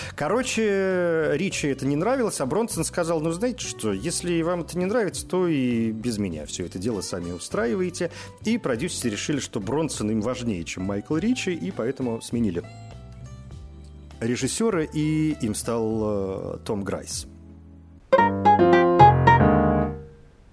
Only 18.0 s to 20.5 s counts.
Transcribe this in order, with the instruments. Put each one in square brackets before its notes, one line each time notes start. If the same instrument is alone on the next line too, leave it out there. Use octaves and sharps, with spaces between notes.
[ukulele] C5
[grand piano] G2 [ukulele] A#4
[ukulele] G#4
[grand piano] F3 C4 F4
[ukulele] G4
[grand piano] F1 [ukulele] G#4
[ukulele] A#4
[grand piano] D#2 D3 G#3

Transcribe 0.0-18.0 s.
Короче, Ричи это не нравилось, а Бронсон сказал, ну, знаете что, если вам это не нравится, то и без меня все это дело сами устраиваете. И продюсеры решили, что Бронсон им важнее, чем Майкл Ричи, и поэтому сменили режиссера, и им стал э, Том Грайс.